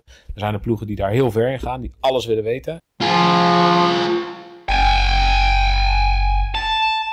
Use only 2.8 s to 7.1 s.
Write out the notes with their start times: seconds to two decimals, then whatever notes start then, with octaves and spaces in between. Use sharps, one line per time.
3.01 F3 F4 G#4
4.69 F#1 G5 G#5
6.55 A5